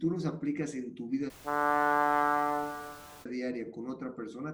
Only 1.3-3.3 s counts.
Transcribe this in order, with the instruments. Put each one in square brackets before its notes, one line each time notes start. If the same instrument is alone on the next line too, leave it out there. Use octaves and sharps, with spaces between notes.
[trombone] D3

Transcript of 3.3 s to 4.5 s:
diaria con otra persona,